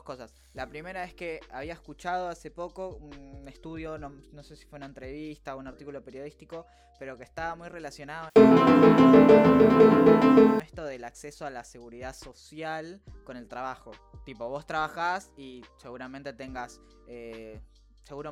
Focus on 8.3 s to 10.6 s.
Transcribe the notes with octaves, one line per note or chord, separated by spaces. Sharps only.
C3 A3
E3
C4
G2 C4
E3 A3
C3 C4
E3 A3 D4
D3 A3 D4
E2 C4
C3 A3
C4
E3 A3
G2 C4
E3 A3
D3 C4
A3